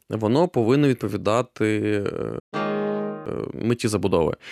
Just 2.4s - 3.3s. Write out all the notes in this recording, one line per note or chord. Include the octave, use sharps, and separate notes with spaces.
D#3 G#3 A#3 F4 A#4 C#5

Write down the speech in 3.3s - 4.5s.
меті забудови.